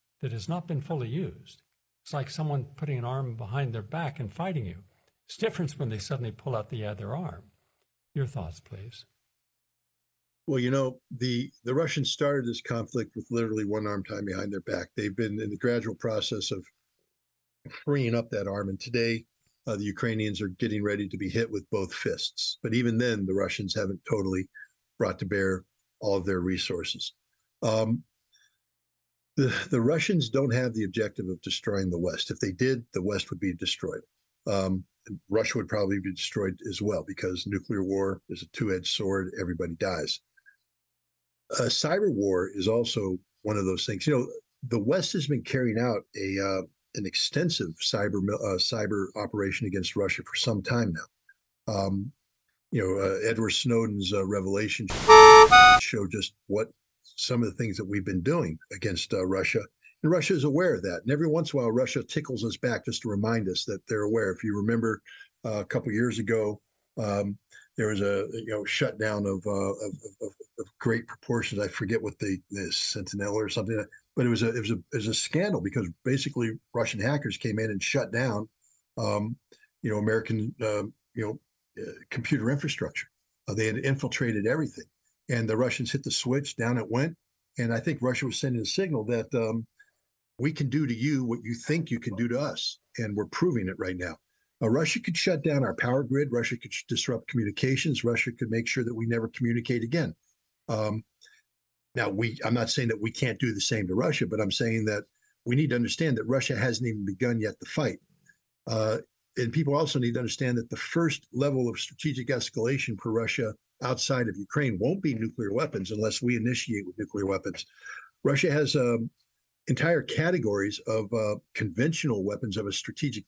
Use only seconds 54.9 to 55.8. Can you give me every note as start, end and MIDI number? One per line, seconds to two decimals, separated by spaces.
55.09 55.43 69
55.09 55.43 82
55.09 55.43 86
55.52 55.75 78
55.52 55.75 87